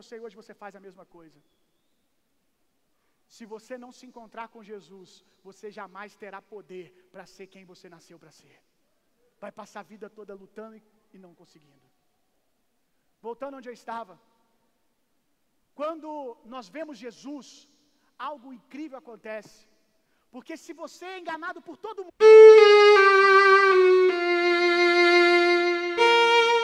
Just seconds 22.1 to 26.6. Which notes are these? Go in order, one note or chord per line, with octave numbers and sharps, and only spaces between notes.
A4
G#4
G4
F#4
F4
A#4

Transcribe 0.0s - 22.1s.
você e hoje você faz a mesma coisa. Se você não se encontrar com Jesus, você jamais terá poder para ser quem você nasceu para ser. Vai passar a vida toda lutando e, não conseguindo. Voltando onde eu estava. Quando nós vemos Jesus, algo incrível acontece. Porque se você é enganado por todo